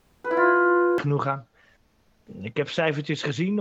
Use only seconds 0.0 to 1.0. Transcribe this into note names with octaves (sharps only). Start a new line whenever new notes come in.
B4
E4
F4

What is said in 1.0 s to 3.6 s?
genoeg aan. Ik heb cijfertjes gezien